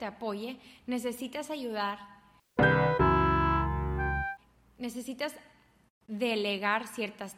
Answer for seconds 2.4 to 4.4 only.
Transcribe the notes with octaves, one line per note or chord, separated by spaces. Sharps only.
C2 D#3 D4 B4 G6
C#2 F#2 E3 E4
G5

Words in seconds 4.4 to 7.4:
necesitas delegar ciertas